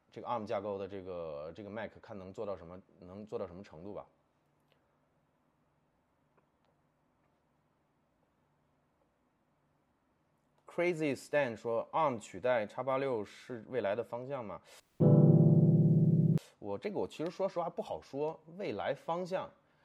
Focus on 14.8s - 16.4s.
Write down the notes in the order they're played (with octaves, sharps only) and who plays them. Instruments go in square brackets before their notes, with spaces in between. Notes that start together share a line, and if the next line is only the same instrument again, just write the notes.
[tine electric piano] A#2 D3 E3 G3